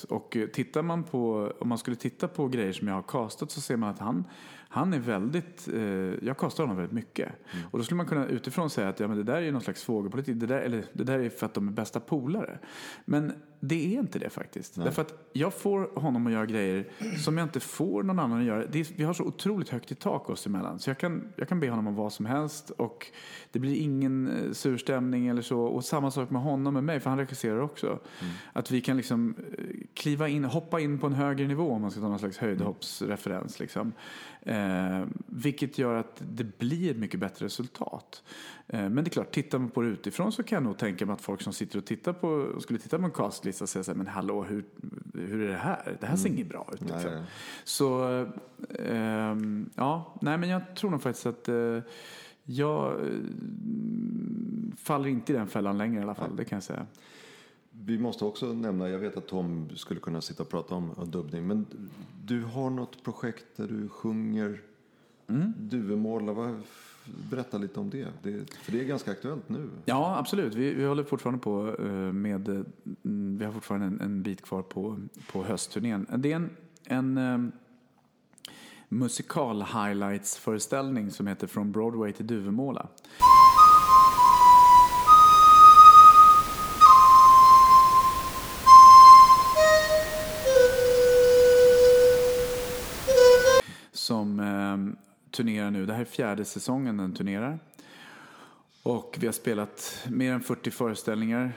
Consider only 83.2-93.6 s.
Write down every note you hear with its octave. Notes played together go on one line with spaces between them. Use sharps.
B5
C6
D#6
C6
B5
C6
B5
D#6
D#6
C6
C6
D#5
C5
B4
B4
C5
B4
C5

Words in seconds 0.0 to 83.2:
Och eh, tittar man på, om man skulle titta på grejer som jag har castat så ser man att han, han är väldigt, eh, jag castar honom väldigt mycket. Och då skulle man kunna utifrån säga att ja, men det där är någon slags fågelpolitik, det där, eller det där är för att de är bästa polare. Men det är inte det faktiskt. Därför att jag får honom att göra grejer som jag inte får någon annan att göra. Är, vi har så otroligt högt i tak oss emellan. Så jag kan, jag kan be honom om vad som helst och det blir ingen eh, surstämning eller så. Och samma sak med honom och mig, för han regisserar också. Att vi kan liksom eh, kliva in, hoppa in på en högre nivå om man ska ta någon slags höjdhoppsreferens. Liksom. Eh, vilket gör att det blir ett mycket bättre resultat. Eh, men det är klart, tittar man på det utifrån så kan jag nog tänka mig att folk som sitter och tittar på, skulle titta på en castlista säger så här, men hallå, hur, hur är det här? Det här ser inget bra ut. Liksom. Nej. Så, eh, ja, nej men jag tror nog faktiskt att eh, jag eh, faller inte i den fällan längre i alla fall, det kan jag säga. Vi måste också nämna, jag vet att Tom skulle kunna sitta och prata om dubbning, men du har något projekt där du sjunger Mm. duvemåla. Vad- Berätta lite om det. det, för det är ganska aktuellt nu. Ja, absolut. Vi, vi håller fortfarande på eh, med, mm, vi har fortfarande en, en bit kvar på, på höstturnén. Det är en, en eh, musikal highlights-föreställning som heter Från Broadway till Duvemåla.